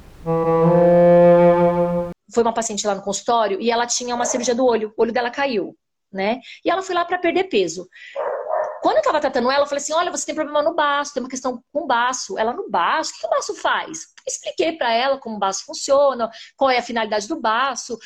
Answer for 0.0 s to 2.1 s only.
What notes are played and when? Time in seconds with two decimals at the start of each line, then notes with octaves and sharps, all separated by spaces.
0.25 E3
0.45 E3
0.65 F3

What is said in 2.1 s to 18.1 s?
foi uma paciente lá no consultório e ela tinha uma cirurgia do olho, o olho dela caiu, né? E ela foi lá para perder peso. Quando eu tava tratando ela, eu falei assim: olha, você tem problema no baço, tem uma questão com o baço. Ela no baço, o que o baço faz? Expliquei para ela como o baço funciona, qual é a finalidade do baço.